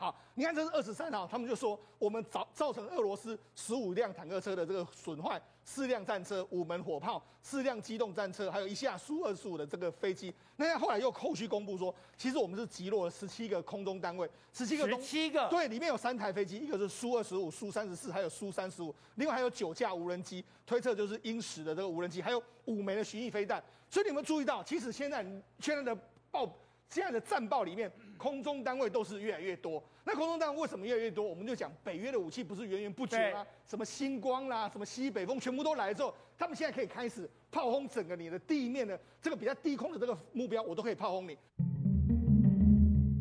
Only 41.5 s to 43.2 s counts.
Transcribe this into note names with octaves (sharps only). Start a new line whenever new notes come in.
C#3 F3
C#3
G3
D#2
D#2 A#3
C#3 G#3
C#3 G3
D#2 G#3
D#2
C#3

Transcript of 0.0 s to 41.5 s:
哈，你看这是二十三号，他们就说我们造造成俄罗斯十五辆坦克车的这个损坏，四辆战车，五门火炮，四辆机动战车，还有一架苏二十五的这个飞机。那后来又后续公布说，其实我们是击落了十七个空中单位，十七个，十七个，对，里面有三台飞机，一个是苏二十五、苏三十四，还有苏三十五，另外还有九架无人机，推测就是英十的这个无人机，还有五枚的巡弋飞弹。所以你们注意到，其实现在现在的报，现在的战报里面，空中单位都是越来越多。那空中单位为什么越来越多？我们就讲北约的武器不是源源不绝吗？什么星光啦，什么西北风，全部都来之后，他们现在可以开始炮轰整个你的地面的这个比较低空的这个目标，我都可以炮轰你。